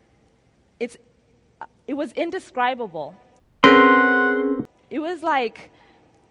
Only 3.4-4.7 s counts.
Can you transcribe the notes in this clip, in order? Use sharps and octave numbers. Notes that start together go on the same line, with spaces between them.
C4 C#4 G#4 A#4 B4 F#5 C6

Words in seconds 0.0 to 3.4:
it's, it was indescribable.